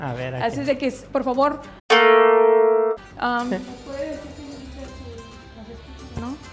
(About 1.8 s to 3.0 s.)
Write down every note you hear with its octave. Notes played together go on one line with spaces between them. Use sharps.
A3 A#3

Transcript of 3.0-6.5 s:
um, ¿no?